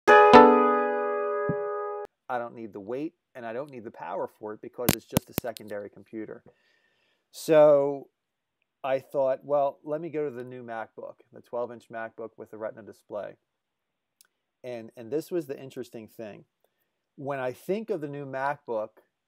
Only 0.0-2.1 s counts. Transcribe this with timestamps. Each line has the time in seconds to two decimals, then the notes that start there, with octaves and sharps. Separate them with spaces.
0.08 G#4 B4 D5
0.33 B3 D4 A4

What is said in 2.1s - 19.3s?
I don't need the weight, and I don't need the power for it because it's just a secondary computer. So I thought, well, let me go to the new MacBook, the 12 inch MacBook with the Retina display. And, and this was the interesting thing. When I think of the new MacBook